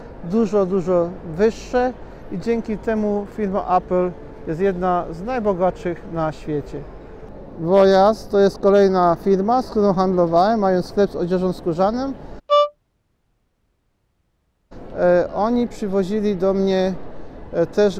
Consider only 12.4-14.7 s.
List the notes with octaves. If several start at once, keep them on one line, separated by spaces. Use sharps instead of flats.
D5